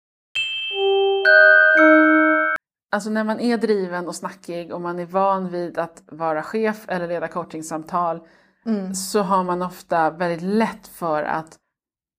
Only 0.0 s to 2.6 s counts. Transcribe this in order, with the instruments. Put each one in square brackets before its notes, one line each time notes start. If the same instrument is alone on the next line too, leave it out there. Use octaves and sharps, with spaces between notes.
[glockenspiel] E7 G7
[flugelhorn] G4
[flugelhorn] D#5 [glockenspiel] F#6 G6
[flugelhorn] D#4 [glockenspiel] E6 C#7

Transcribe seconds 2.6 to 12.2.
Alltså när man är driven och snackig och man är van vid att vara chef eller leda coachingsamtal Mm. så har man ofta väldigt lätt för att,